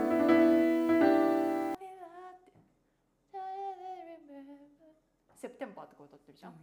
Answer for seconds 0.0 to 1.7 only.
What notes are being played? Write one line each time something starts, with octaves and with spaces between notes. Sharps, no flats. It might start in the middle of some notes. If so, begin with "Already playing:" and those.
Already playing: A3 B3 D4 E4
E4
D4
B3 E4
E4
D4 G4